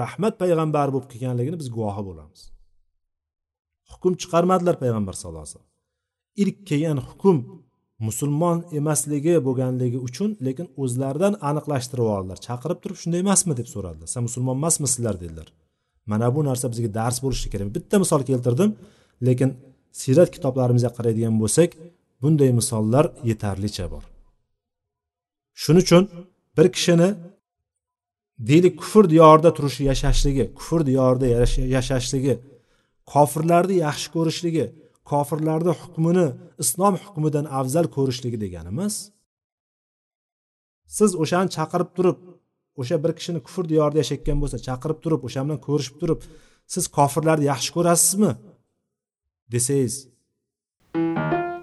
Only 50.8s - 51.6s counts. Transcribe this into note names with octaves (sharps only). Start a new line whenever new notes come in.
E3
D#2
F4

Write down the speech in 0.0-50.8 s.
rahmat payg'ambari bo'lib kelganligini biz guvohi bo'lamiz. Hukm chiqarmadilar payg'ambar sallallohu alayhi vasallam. Ilk kelgan hukm musulmon emasligi bo'lganligi uchun lekin o'zlaridan aniqlashtirib oldilar. Chaqirib turib shunday emasmi deb so'radilar. San musulmon emasmisizlar dedilar. Mana bu narsa bizga dars bo'lishi kerak. Bitta misol keltirdim lekin siyrat kitoblarimizga qaraydigan bo'lsak bunday misollar yetarlicha bor. Shuning uchun bir kishini deylik kufr diyorida turishi yashashligi kufr diyorida yashashligi kofirlarni yaxshi ko'rishligi kofirlarni hukmini islom hukmidan afzal ko'rishligi degani emas siz o'shani chaqirib turib o'sha bir kishini kufr diyorida yashayotgan bo'lsa chaqirib turib o'sha bilan ko'rishib turib siz kofirlarni yaxshi ko'rasizmi? Desangiz